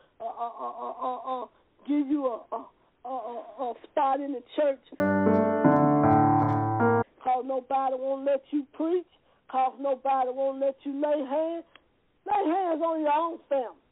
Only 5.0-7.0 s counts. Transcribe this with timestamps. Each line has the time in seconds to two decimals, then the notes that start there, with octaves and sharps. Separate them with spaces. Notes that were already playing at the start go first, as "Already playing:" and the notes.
Already playing: G2 D4
5.26 A3
5.65 D3
6.03 A2
6.42 A2
6.80 A#3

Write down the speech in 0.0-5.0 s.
uh, uh, uh, uh, uh, give you a, a, a, a, a spot in the church.